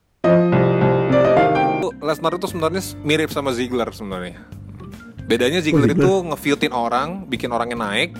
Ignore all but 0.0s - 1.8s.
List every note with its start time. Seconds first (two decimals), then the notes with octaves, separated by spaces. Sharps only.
0.24 F3 D#5
0.52 C2
0.81 C2
1.09 C3 D5
1.24 D#5
1.36 D#3 F5
1.55 G5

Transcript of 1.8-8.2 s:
Lesnar itu sebenarnya mirip sama Ziggler sebenarnya. Bedanya Ziggler Ziggler. itu nge-feutin orang, bikin orangnya naik.